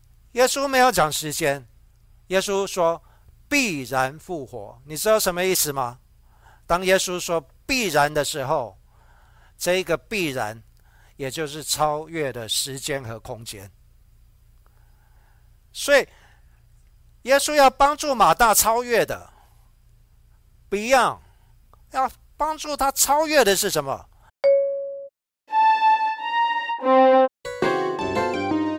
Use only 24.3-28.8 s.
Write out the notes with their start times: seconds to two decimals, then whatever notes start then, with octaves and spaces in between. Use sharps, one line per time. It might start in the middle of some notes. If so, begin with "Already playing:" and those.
24.44 C#5
25.52 A5
26.21 A#5
26.82 C4
27.45 B4 C#5
27.62 C#3 E3 C4 F#4 G4 C5 C#5
27.99 C2 F#2 A5
28.15 B2 F4 A4 C5
28.34 G2 G5
28.51 D#4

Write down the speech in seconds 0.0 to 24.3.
耶稣没有讲时间，耶稣说：“必然复活。”你知道什么意思吗？当耶稣说“必然”的时候，这个“必然”也就是超越的时间和空间，所以。耶稣要帮助马大超越的，Beyond，要帮助他超越的是什么？